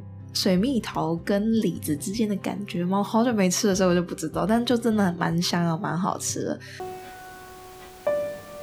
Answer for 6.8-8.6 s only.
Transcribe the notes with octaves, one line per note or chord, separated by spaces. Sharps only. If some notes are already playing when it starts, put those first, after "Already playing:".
Already playing: F#4
D5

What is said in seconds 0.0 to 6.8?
水蜜桃跟李子之间的感觉吗？好久没吃的时候我就不知道，但就真的蛮香啊，蛮好吃的。